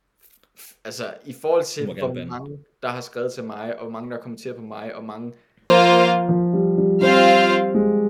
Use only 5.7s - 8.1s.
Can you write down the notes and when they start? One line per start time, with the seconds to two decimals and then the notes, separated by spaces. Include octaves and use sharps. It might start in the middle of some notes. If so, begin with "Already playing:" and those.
Already playing: F3 A#3 F4 C5 F5
6.29 F3
6.53 G3
6.78 G3
7.01 G3 C4 F4 C5 F5
7.75 G#3